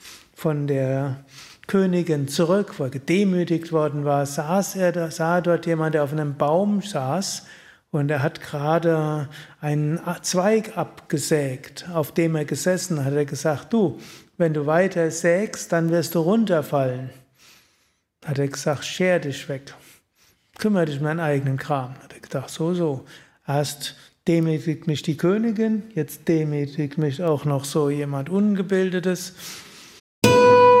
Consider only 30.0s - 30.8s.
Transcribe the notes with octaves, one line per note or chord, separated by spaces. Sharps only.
B4